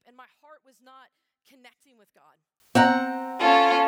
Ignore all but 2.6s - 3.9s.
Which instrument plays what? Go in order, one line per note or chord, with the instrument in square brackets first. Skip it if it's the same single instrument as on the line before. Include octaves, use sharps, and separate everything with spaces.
[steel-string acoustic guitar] C4 F#5 A#5
[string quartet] C#4 F4 A4